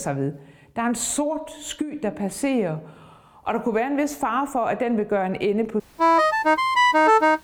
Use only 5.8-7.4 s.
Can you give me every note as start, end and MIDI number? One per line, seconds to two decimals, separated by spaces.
6.00 6.18 64
6.18 6.30 75
6.32 6.42 81
6.45 6.54 63
6.58 6.74 84
6.76 6.91 83
6.94 7.07 63
7.07 7.17 69
7.21 7.34 63